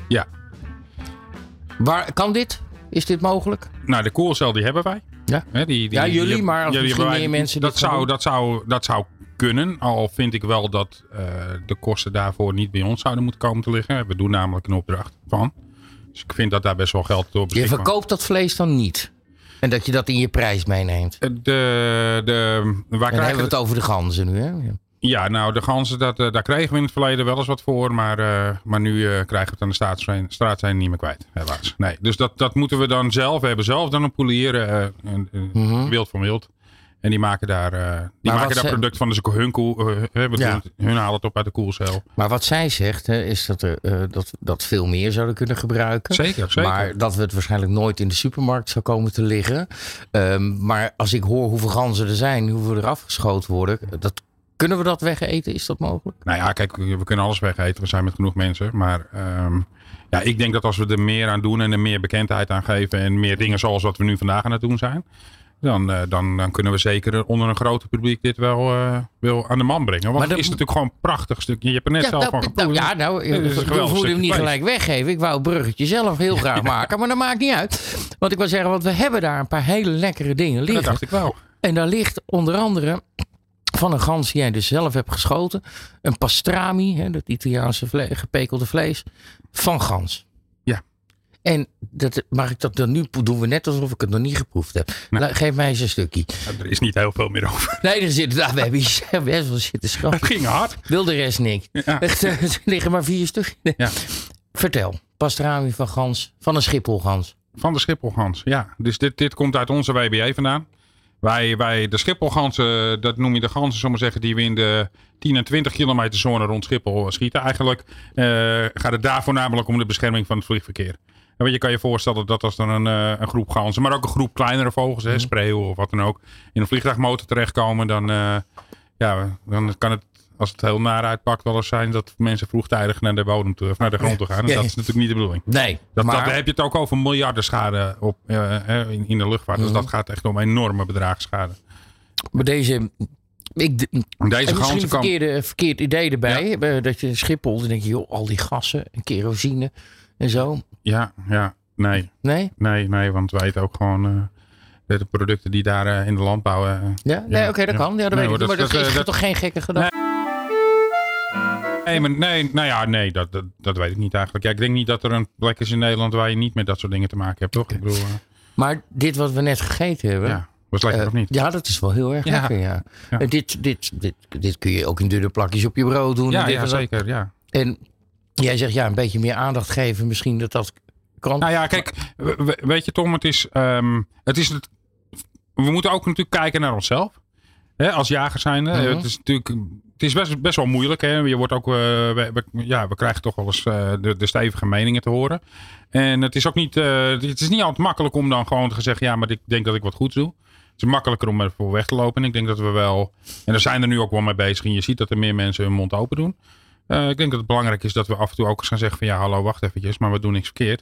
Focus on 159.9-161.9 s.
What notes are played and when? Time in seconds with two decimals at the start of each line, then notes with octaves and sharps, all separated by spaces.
159.93 A3 D4 E4
160.25 C4 D5
160.49 A4
160.92 F5
161.32 A2 G3 G#3 A#3 B4 F6
161.62 D#4 E4 F#4 B4 C#5 E5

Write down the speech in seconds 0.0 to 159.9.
Ja. Waar, kan dit? Is dit mogelijk? Nou, de koelcel die hebben wij. Ja. Die, die, Ja, jullie, die- maar als misschien wij- meer mensen dat zou, doen. dat, zou, dat zou kunnen. Al vind ik wel dat eh, de kosten daarvoor niet bij ons zouden moeten komen te liggen. We doen namelijk een opdracht van. Dus ik vind dat daar best wel geld door Je beschikbaar verkoopt dat vlees dan niet. En dat je dat in je prijs meeneemt. Eh, De, de, waar En dan hebben we het over de ganzen nu, hè? Ja. Ja, nou, de ganzen, dat, eh, daar kregen we in het verleden wel eens wat voor. Maar, eh, maar nu eh, krijgen we het aan de staatslijn, straatslijn niet meer kwijt, helaas. Nee, dus dat, dat moeten we dan zelf. We hebben zelf dan een poelier, een- een Mhm. wild van wild. En die maken daar, die maken daar product van. Dus hun, koel, Ja. hun halen het op uit de koelcel. Maar wat zij zegt, hè, is dat, er, dat we dat veel meer zouden kunnen gebruiken. Zeker, zeker. Maar dat we het waarschijnlijk nooit in de supermarkt zou komen te liggen. Ehm, maar als ik hoor hoeveel ganzen er zijn, hoeveel er afgeschoten worden. Dat, kunnen we dat wegeten? Is dat mogelijk? Nou ja, kijk, we kunnen alles wegeten. We zijn met genoeg mensen. Maar ehm, ja, ik denk dat als we er meer aan doen en er meer bekendheid aan geven. En meer dingen zoals wat we nu vandaag aan het doen zijn. Dan, eh, dan, dan kunnen we zeker onder een groter publiek dit wel, wel aan de man brengen. Want Maar het dat- is natuurlijk gewoon een prachtig stukje. Je hebt er net Ja, zelf van nou, geproefd. nou, ja, nou, geweldig hoeven hem niet vlees. gelijk weggeven. Ik wou het bruggetje zelf heel graag maken, maar dat maakt niet uit. Want ik wil zeggen, want we hebben daar een paar hele lekkere dingen Dat liggen. dacht ik wel. En daar ligt onder andere van een gans die jij dus zelf hebt geschoten. Een pastrami, hè, dat Italiaanse vle- gepekelde vlees, van gans. Ja. En dat, mag ik dat dan nu doen we net alsof ik het nog niet geproefd heb. Geef mij eens een stukje. Nou, er is niet heel veel meer over. Nee, er zit, ah, we hebben hier best wel zitten Het schrappen. ging hard. Wil de rest niks. Ja. Echt, er liggen maar vier stukjes. Ja. Vertel, pastrami van gans, van een schipholgans. Van de Schipholgans, ja. Dus dit, dit komt uit onze WBA vandaan. Wij, wij de Schipholgansen, dat noem je de ganzen, zomaar zeggen, die we in de 10 en 20 kilometer zone rond Schiphol schieten. Eigenlijk eh, gaat het daar voornamelijk om de bescherming van het vliegverkeer. En wat je kan je voorstellen dat als er een, eh, een groep ganzen, maar ook een groep kleinere vogels, hè, spreeuwen of wat dan ook, in een vliegtuigmotor terechtkomen, dan, eh, ja, dan kan het, als het heel naar uitpakt, wel eens zijn dat mensen vroegtijdig naar de bodem toe, of naar de grond toe gaan. En dat is natuurlijk niet de bedoeling. Nee, Dat, maar dat, heb je het ook over miljarden schade op, eh, eh, in, in de luchtvaart. Dus dat gaat echt om enorme bedragen schade. bij deze... Ik, Deze en misschien een kan... verkeerde, verkeerd idee erbij. eh, Dat je Schiphol, dan denk je, joh, al die gassen en kerosine en zo. Ja, ja, nee, Nee? nee, nee. Want wij weten ook gewoon de, de producten die daar eh, in de landbouw... eh, Ja, nee, oké, dat kan. Ja, dat Nee, weet ik. Maar dat, dat, is eh, toch geen gekke gedachte?